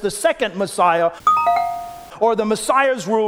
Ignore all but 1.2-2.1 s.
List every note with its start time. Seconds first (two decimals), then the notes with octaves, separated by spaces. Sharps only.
1.27 D#6
1.37 A#5
1.47 F5
1.56 F#5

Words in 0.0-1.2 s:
the second Messiah,